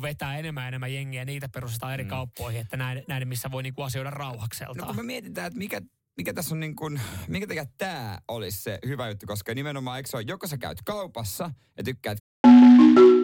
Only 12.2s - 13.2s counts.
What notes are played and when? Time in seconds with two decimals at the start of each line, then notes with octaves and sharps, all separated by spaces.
12.44 B3
12.62 B3
12.79 D#4
12.96 F#4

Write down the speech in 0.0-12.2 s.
vetää enemmän ja enemmän jengiä ja niitä perustetaan eri mm. kauppoihin, että näiden, näiden missä voi niin kuin asioida No rauhakseltaan. kun me mietitään, että mikä, mikä tässä on niin kuin, minkä takia tämä olisi se hyvä juttu, koska nimenomaan eikö se ole, joko sä käyt kaupassa ja tykkäät